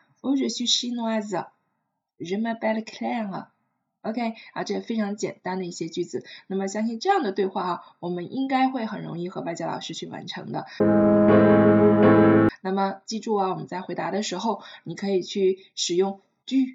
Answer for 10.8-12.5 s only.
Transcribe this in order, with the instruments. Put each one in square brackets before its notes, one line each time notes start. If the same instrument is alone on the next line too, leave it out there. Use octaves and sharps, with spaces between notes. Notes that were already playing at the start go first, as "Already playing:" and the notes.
Already playing: [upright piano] A2 E3 C4 [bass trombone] G#3
[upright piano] A2 E3 C4
A2 E3 C4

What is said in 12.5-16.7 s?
那么记住啊，我们在回答的时候，你可以去使用 do